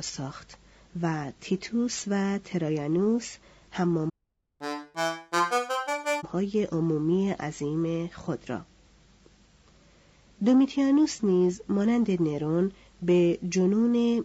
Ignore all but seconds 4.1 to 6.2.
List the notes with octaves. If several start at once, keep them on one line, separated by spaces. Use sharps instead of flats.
D3
E3
F3
B3
C4
D4
D4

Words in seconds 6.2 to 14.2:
های عمومی عظیم خود را. دومیتیانوس نیز مانند نرون به جنون